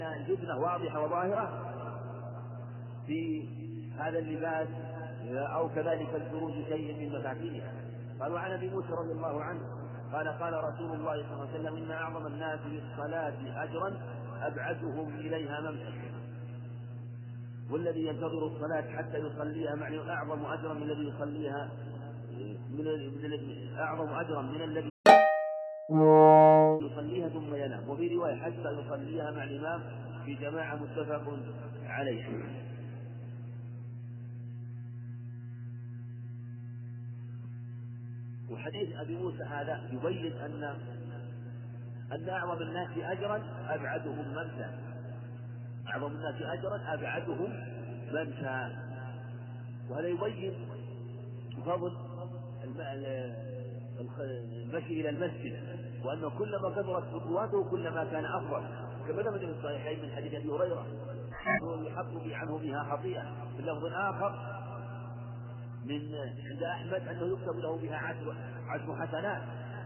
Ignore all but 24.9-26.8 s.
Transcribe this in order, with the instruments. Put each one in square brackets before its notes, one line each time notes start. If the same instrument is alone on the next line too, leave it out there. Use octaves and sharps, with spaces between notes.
[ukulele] D#5 G5
[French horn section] D#3